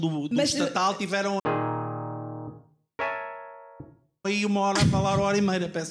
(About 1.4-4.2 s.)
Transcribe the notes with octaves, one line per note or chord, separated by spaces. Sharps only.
A#2 D#3 G#4
A#4 C#5 E5 G#5 A5